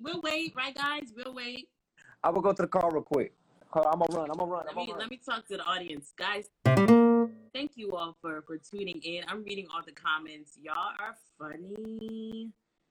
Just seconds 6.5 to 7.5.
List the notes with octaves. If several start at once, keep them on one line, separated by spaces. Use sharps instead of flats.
C3
G3
A#3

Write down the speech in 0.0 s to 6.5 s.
We'll wait, right, guys? We'll wait. I will go to the car real quick. I'm gonna run. I'm gonna run. Let I'm me gonna let me talk to the audience, guys.